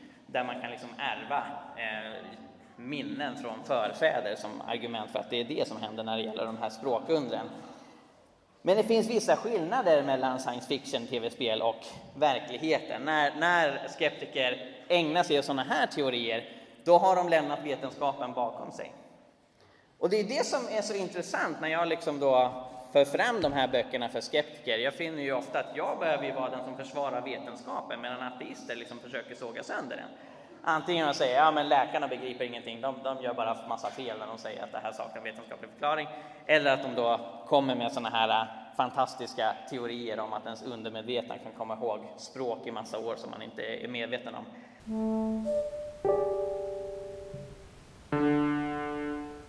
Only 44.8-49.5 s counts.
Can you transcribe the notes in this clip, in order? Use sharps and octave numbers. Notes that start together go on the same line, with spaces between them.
A3
D5
G4 G#4 D5
D3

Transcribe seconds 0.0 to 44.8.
där man kan liksom ärva eh, minnen från förfäder som argument för att det är det som händer när det gäller de här språkundren. Men det finns vissa skillnader mellan science fiction, tv-spel och verkligheten. När, när skeptiker ägnar sig åt sådana här teorier, då har de lämnat vetenskapen bakom sig. Och det är det som är så intressant när jag liksom då för fram de här böckerna för skeptiker. Jag finner ju ofta att jag behöver ju vara den som försvarar vetenskapen medan ateister liksom försöker såga sönder den. Antingen de säger ja men läkarna begriper ingenting, de, de gör bara massa fel när de säger att det här saknar vetenskaplig förklaring. Eller att de då kommer med sådana här äh, fantastiska teorier om att ens undermedvetna kan komma ihåg språk i massa år som man inte är medveten om.